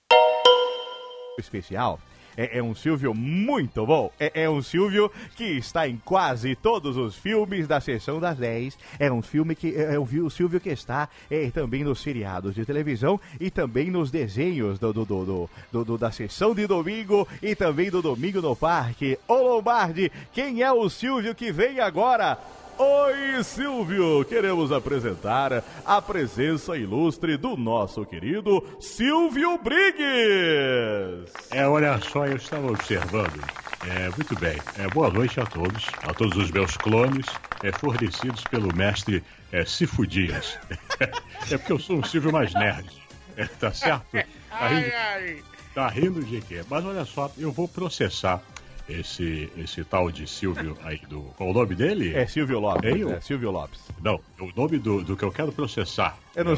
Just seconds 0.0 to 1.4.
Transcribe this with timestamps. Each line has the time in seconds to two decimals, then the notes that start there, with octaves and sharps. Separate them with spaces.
0.11 B4 D#5 F#5 A#5
0.45 B4 B5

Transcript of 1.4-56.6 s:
especial. É, é um Silvio muito bom. É, é um Silvio que está em quase todos os filmes da sessão das 10. É um filme que é, é o Vi- o Silvio que está é, também nos seriados de televisão e também nos desenhos do, do, do- do- do- da sessão de domingo e também do Domingo no Parque. Ô Lombardi, quem é o Silvio que vem agora? Oi, Silvio! Queremos apresentar a presença ilustre do nosso querido Silvio Briggs! É, olha só, eu estava observando. É, muito bem. É, boa noite a todos, a todos os meus clones, é, fornecidos pelo mestre é, Cifudias. é porque eu sou um Silvio mais nerd. É, tá certo? Tá rindo, tá rindo de quê? Mas olha só, eu vou processar esse, esse tal de Silvio aí do. Qual o nome dele? É Silvio Lopes. É o- Silvio Lopes. Não, o nome do, do que eu quero processar. Eu não É o